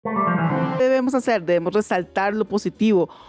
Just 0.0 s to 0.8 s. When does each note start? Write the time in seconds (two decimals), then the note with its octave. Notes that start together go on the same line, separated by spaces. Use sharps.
0.05 A3
0.16 G3
0.27 F3
0.38 E3
0.49 D3 C4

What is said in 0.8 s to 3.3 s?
debemos hacer? Debemos resaltar lo positivo,